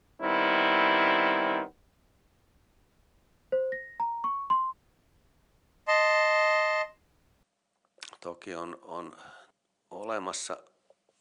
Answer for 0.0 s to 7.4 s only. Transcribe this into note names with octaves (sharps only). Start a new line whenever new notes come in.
D#3 G3 B3 C4 E4
C5
A#6
A#5
C#6
C6
D#5 A5 C6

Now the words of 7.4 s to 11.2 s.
toki on, on olemassa,